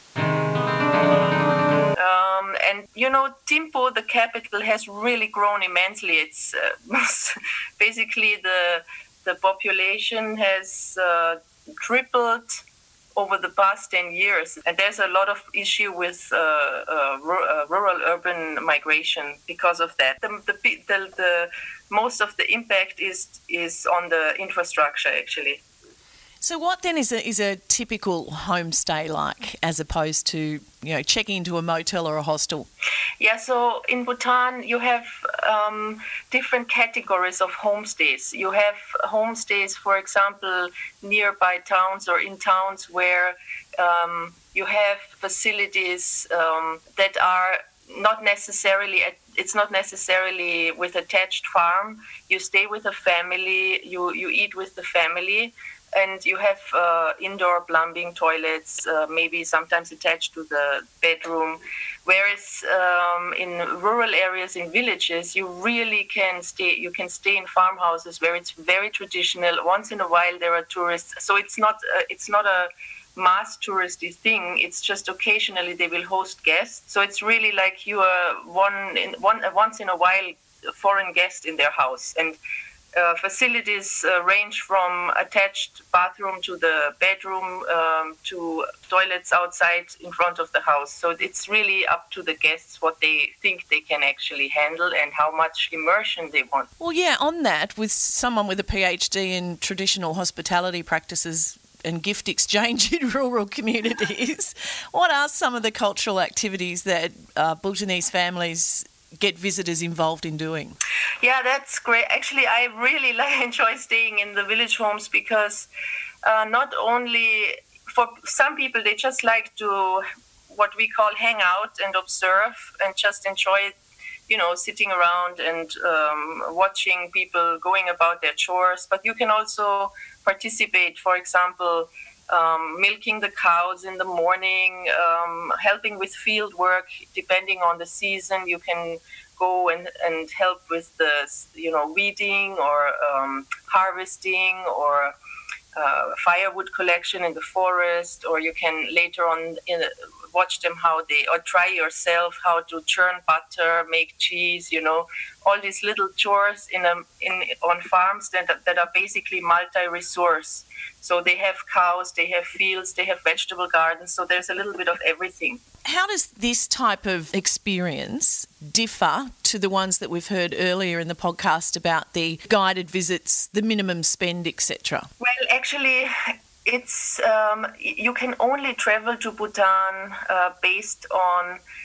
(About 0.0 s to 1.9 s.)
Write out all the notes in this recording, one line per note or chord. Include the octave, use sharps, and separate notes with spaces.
C3 D#3 G#3
B3
C4
D4
D3 F3 G#3 D#4
D4
B3
C4
D#4
D4
C4
D4
D3 G#3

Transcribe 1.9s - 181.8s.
Um, and you know, Thimphu, the capital, has really grown immensely. It's uh, basically the the population has uh, tripled over the past 10 years. And there's a lot of issue with uh, uh, uh, rural urban migration because of that. The, the, the, the most of the impact is is on the infrastructure actually So, what then is a, is a typical homestay like as opposed to, you know, checking into a motel or a hostel? Yeah, so in Bhutan, you have um, different categories of homestays. You have homestays, for example, nearby towns or in towns where um, you have facilities um, that are not necessarily it's not necessarily with attached farm you stay with a family you you eat with the family and you have uh, indoor plumbing toilets, uh, maybe sometimes attached to the bedroom. Whereas um, in rural areas, in villages, you really can stay. You can stay in farmhouses where it's very traditional. Once in a while, there are tourists, so it's not uh, it's not a mass touristy thing. It's just occasionally they will host guests. So it's really like you are one in one once in a while foreign guest in their house and uh, facilities uh, range from attached bathroom to the bedroom um, to toilets outside in front of the house. So it's really up to the guests what they think they can actually handle and how much immersion they want. Well, yeah, on that, with someone with a PhD in traditional hospitality practices and gift exchange in rural communities, what are some of the cultural activities that uh, Bhutanese families get visitors involved in doing? Yeah, that's great. Actually, I really like, enjoy staying in the village homes because uh, not only for some people, they just like to what we call hang out and observe and just enjoy you know sitting around and um, watching people going about their chores but you can also participate for example um, milking the cows in the morning, um, helping with field work. Depending on the season, you can go and, and help with the you know weeding or um, harvesting or uh, firewood collection in the forest, or you can later on in, watch them how they or try yourself how to churn butter, make cheese. You know, all these little chores in a in on farms that that are basically multi-resource. So they have cows, they have fields, they have vegetable gardens. So there's a little bit of everything. How does this type of experience differ to the ones that we've heard earlier in the podcast about the guided visits, the minimum spend, etc.? Well, actually, it's um, you can only travel to Bhutan uh, based on